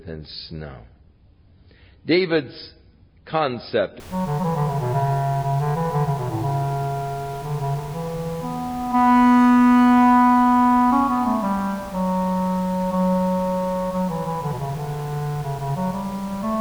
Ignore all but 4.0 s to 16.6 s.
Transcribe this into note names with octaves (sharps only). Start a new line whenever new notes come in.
F#3
D3
F#3
E3
D3
C#3
B2
C#3
C#3
D3
E3
D3
C#3
B2
A2
C#3
D3
C#3
D3
E3
B3
B3
C#4
B3
A3
G3
F#3
F#3
F#3
E3
E3
D3
B2
C#3
D3
C#3
C#3
F#3
G3
A3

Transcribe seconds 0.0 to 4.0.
than snow. David's concept